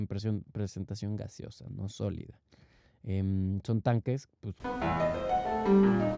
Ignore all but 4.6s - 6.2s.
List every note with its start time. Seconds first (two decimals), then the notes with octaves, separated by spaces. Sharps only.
4.64 B3
4.82 E2
5.00 D#5
5.14 C5
5.29 F#5
5.45 A3
5.66 G3
5.83 A#2
6.00 D#4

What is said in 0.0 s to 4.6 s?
En presentación gaseosa, no sólida. Em, son tanques pues,